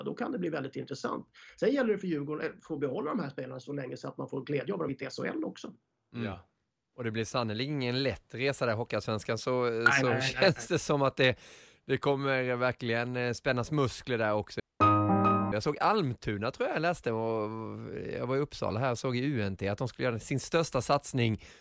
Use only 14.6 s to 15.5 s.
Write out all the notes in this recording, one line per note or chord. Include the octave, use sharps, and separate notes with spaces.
G#2 D#6
G3
D#6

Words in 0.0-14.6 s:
då kan det bli väldigt intressant. Sen gäller det för Djurgården att få behålla de här spelarna så länge så att man får glädje av dem i SHL också. Mm. Ja. Och det blir sannerligen ingen lätt resa där Hockeyallsvenskan så, så nej, nej, känns det som att det, det kommer verkligen eh, spännas muskler där också.